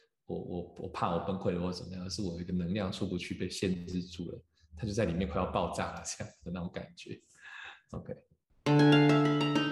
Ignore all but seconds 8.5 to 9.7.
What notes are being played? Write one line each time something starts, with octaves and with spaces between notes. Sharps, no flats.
D3
G#5
F5
E5
B5
A#5
D#4